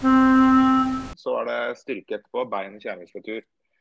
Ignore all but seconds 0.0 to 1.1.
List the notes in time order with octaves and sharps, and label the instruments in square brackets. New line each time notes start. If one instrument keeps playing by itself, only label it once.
[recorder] C4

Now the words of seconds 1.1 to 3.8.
Så var det styrke etterpå, bein og kjernemuskulatur.